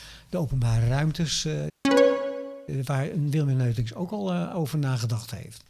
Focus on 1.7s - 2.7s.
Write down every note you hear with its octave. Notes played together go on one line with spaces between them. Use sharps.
C#4
B4
C#5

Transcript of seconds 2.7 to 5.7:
waar Wilma Neutings ook al over nagedacht heeft.